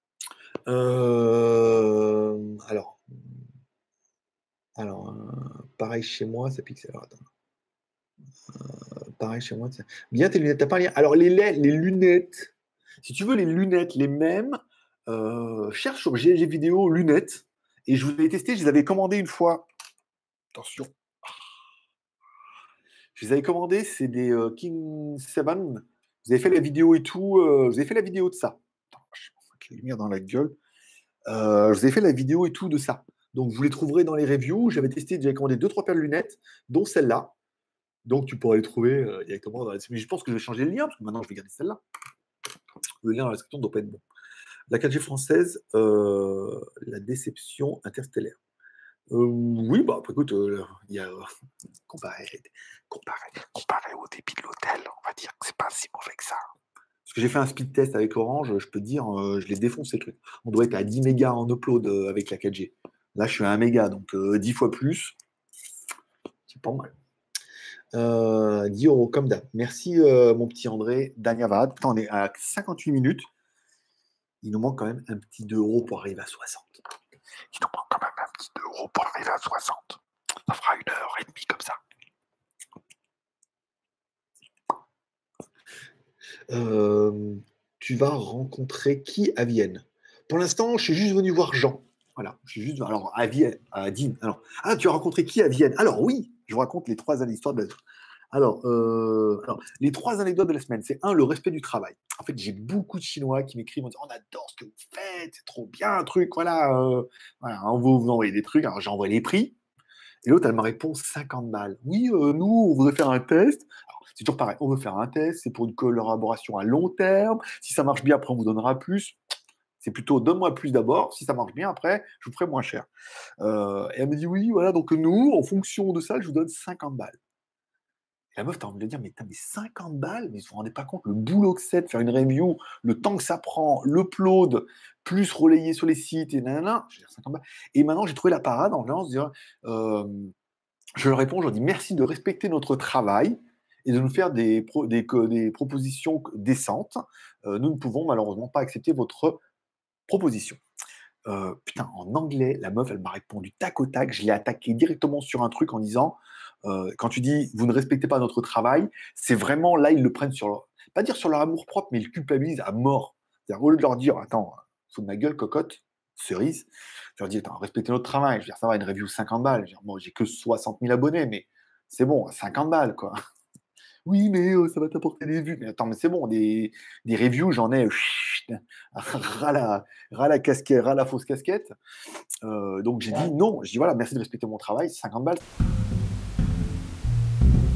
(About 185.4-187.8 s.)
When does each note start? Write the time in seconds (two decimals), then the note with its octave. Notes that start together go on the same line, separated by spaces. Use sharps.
185.60 G#2
185.91 G1
186.39 F2
186.61 D#4
187.04 A#2
187.41 C2
187.54 C3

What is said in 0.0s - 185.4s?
Euh, alors, alors, pareil chez moi, ça pique. Alors, attends. Euh, pareil chez moi. Bien tes lunettes, t'as pas rien. Alors les, les lunettes, si tu veux les lunettes, les mêmes, euh, cherche sur GLG vidéo lunettes. Et je vous ai testé, je les avais commandées une fois. Attention. Je les avais c'est des euh, King 7. Vous avez fait la vidéo et tout. vous avez fait la vidéo de ça. Attends, je la lumière dans la gueule. je vous ai fait la vidéo et tout de ça. Donc vous les trouverez dans les reviews. J'avais testé, j'avais commandé deux trois paires de lunettes, dont celle-là. Donc, tu pourras les trouver euh, directement. Mais je pense que je vais changer le lien, parce que maintenant, je vais garder celle-là. Le lien dans la description ne doit pas être bon. La 4G française, euh, la déception interstellaire. Euh, oui, bah, écoute, il y a comparé, comparé, au débit de l'hôtel, on va dire que c'est pas si mauvais que ça. Parce que j'ai fait un speed test avec Orange, je peux dire, je l'ai défoncé truc. On doit être à 10 mégas en upload avec la 4G. Là, je suis à 1 méga, donc 10 fois plus. C'est pas mal. 10 euh, euros comme d'hab. Merci, euh, mon petit André. Danyavad. on est à 58 minutes. Il nous manque quand même un petit 2 euros pour arriver à 60. Il nous manque quand même un petit 2 euros pour arriver à 60. Ça fera une heure et demie comme ça. Euh, tu vas rencontrer qui à Vienne? Pour l'instant, je suis juste venu voir Jean. Voilà, je suis juste. Alors, à Vienne, à. Alors, ah, tu as rencontré qui à Vienne? Alors, oui, je vous raconte les trois histoires de la alors, euh, alors, les trois anecdotes de la semaine, c'est un, le respect du travail. En fait, j'ai beaucoup de Chinois qui m'écrivent en disant On adore ce que vous faites, c'est trop bien un truc, voilà, euh, voilà on vous, vous envoyer des trucs. Alors, j'envoie les prix. Et l'autre, elle me répond 50 balles. Oui, euh, nous, on voudrait faire un test. C'est toujours pareil, on veut faire un test, c'est pour une collaboration à long terme. Si ça marche bien, après, on vous donnera plus. C'est plutôt donne-moi plus d'abord. Si ça marche bien, après, je vous ferai moins cher. Et elle me dit oui, voilà, donc nous, en fonction de ça, je vous donne 50 balles. Et la meuf, t'as envie de dire, mais t'as mais 50 balles, mais vous vous rendez pas compte le boulot que c'est de faire une review, le temps que ça prend, l'upload, plus relayer sur les sites, et nanana, je veux dire 50 balles. Et maintenant, j'ai trouvé la parade en se dire, euh, je leur réponds, je leur dis merci de respecter notre travail et de nous faire des, des, des propositions décentes. Euh, nous ne pouvons malheureusement pas accepter votre proposition. Euh, putain, en anglais, la meuf, elle m'a répondu tac au tac. Je l'ai attaqué directement sur un truc en disant euh, quand tu dis vous ne respectez pas notre travail, c'est vraiment là, ils le prennent sur leur, pas dire sur leur amour propre, mais ils culpabilisent à mort. C'est-à-dire, au lieu de leur dire attends, sous ma gueule, cocotte, cerise, je leur dis attends, respectez notre travail. Je veux dire, ça va, une review 50 balles. Je veux dire, moi, j'ai que 60 000 abonnés, mais c'est bon, 50 balles, quoi oui, mais euh, ça va t'apporter des vues. Mais attends, mais c'est bon, des, des reviews, j'en ai ras la, la casquette, ras la fausse casquette. Euh, donc j'ai dit non, je dis voilà, merci de respecter mon travail, 50 balles,